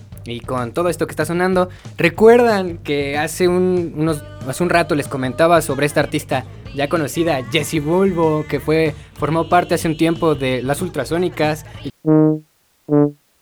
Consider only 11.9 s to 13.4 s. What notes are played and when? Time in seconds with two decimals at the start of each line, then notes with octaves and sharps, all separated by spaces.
12.07 D#3
12.90 D3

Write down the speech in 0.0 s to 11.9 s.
y con todo esto que está sonando. Recuerdan que hace un, unos, hace un rato les comentaba sobre esta artista ya conocida, Jessie Bulbo, que fue formó parte hace un tiempo de las Ultrasónicas y